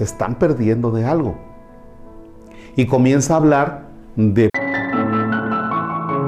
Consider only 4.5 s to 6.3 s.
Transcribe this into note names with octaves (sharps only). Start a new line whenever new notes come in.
C#4 B6
A6
A2 E6
E6
A3 F#6
E6
E3 C#6
C#6
C#3 C#6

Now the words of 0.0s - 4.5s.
están perdiendo de algo y comienza a hablar de